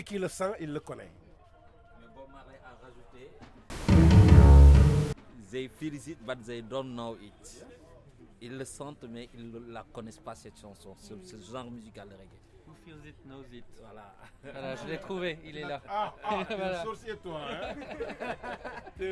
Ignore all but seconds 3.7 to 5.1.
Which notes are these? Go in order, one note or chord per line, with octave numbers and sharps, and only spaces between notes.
D#2 E3
F2 G#2
C#2
D3 D#3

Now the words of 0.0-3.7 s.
qui le sent, il le connaît. Mais Bob Marley a rajouté